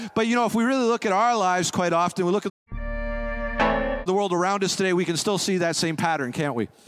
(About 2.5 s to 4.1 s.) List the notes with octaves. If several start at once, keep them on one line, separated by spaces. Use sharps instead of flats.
D1 A#3 D5
E3 A3 C4 C#5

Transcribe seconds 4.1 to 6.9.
the world around us today, we can still see that same pattern, can't we?